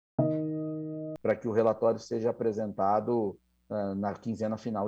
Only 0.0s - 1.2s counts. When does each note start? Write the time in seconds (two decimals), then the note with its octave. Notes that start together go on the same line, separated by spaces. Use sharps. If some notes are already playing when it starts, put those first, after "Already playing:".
0.18 D#3 D#5